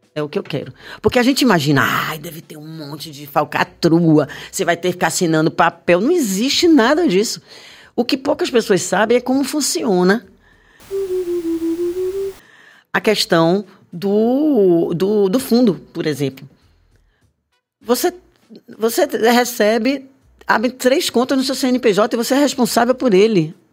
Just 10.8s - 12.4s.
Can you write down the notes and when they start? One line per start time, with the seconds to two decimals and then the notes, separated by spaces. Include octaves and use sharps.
10.91 G4
11.08 F#4
11.25 F4
11.43 E4
11.60 E4
11.77 F4
11.94 F#4
12.12 G4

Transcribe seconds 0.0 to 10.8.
É o que eu quero. Porque a gente imagina, ai, deve ter um monte de falcatrua, você vai ter que ficar assinando papel. Não existe nada disso. O que poucas pessoas sabem é como funciona